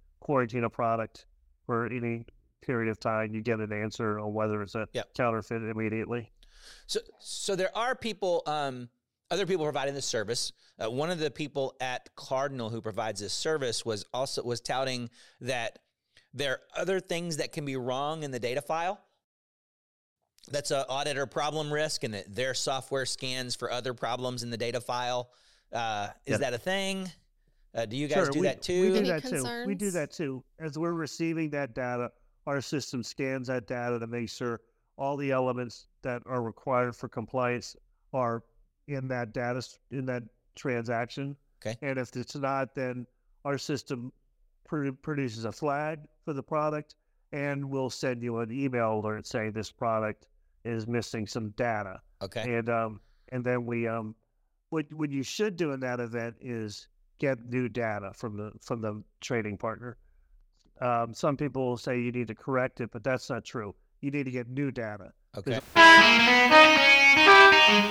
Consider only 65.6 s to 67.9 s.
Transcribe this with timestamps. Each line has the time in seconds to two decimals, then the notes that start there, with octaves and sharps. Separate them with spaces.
65.76 G#3 E4
65.98 G#3
66.01 A#3
66.19 A#3
66.27 B3
66.52 C#4 D#4
66.64 D#4
66.77 C#4
67.17 D#4
67.27 E4 G4
67.52 D#4
67.68 G#3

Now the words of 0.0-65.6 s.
quarantine a product for any period of time. You get an answer on whether it's a Yep. counterfeit immediately. So, so there are people, um, other people providing this service. Uh, one of the people at Cardinal who provides this service was also was touting that there are other things that can be wrong in the data file. That's a auditor problem risk, and that their software scans for other problems in the data file. Uh, is that a thing? Uh, do you guys do we, that too? We do Any that too. We do that too. As we're receiving that data, our system scans that data to make sure all the elements that are required for compliance are in that data in that transaction. Okay. And if it's not, then our system pr- produces a flag for the product, and we'll send you an email alert saying this product is missing some data okay. and um and then we um what what you should do in that event is get new data from the from the trading partner. Um, some people will say you need to correct it, but that's not true. You need to get new data because Okay.